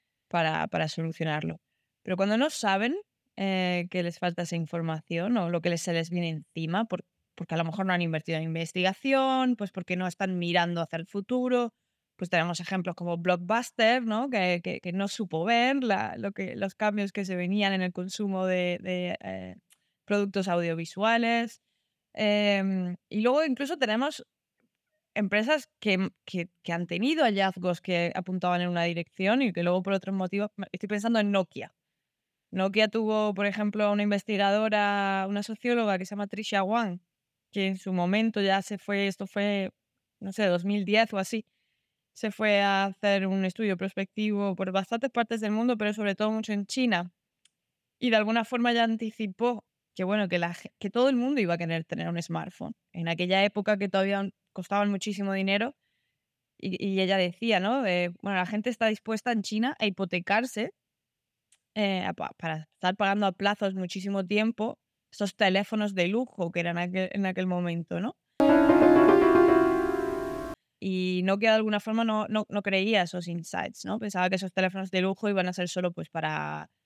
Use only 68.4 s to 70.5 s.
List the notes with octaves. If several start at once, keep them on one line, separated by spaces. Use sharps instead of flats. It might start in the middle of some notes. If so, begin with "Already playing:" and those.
Already playing: C#4 D#4
D4 E4
D#4 F4
D#4 F4
E4 F#4
F4 G4
E4 F#4
F4 G4
E4 F#4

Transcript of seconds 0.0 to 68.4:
Para, para solucionarlo. Pero cuando no saben eh, que les falta esa información o lo que se les viene encima, porque a lo mejor no han invertido en investigación, pues porque no están mirando hacia el futuro, pues tenemos ejemplos como Blockbuster, ¿no? Que, que, no supo ver lo que, los cambios que se venían en el consumo de, eh, productos audiovisuales. Em, y luego incluso tenemos empresas que, que, han tenido hallazgos que apuntaban en una dirección y que luego por otros motivos, estoy pensando en Nokia. Nokia tuvo, por ejemplo, una investigadora, una socióloga que se llama Trisha Wang, que en su momento ya se fue, esto fue, no sé, 2010 o así, se fue a hacer un estudio prospectivo por bastantes partes del mundo, pero sobre todo mucho en China. Y de alguna forma ya anticipó que, bueno, que, la, que todo el mundo iba a querer tener un smartphone. En aquella época que todavía costaban muchísimo dinero. Y, ella decía, ¿no? bueno, la gente está dispuesta en China a hipotecarse eh, para estar pagando a plazos muchísimo tiempo esos teléfonos de lujo que eran en aquel momento, ¿no?